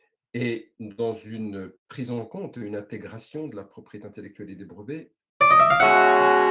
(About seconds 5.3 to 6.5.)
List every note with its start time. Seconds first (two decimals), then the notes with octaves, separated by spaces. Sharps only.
5.41 D5
5.51 D#5
5.60 E5
5.70 F5
5.80 B2 G#3 C#4 F#4 E5 F#5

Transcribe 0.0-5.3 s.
et dans une prise en compte, une intégration de la propriété intellectuelle et des brevets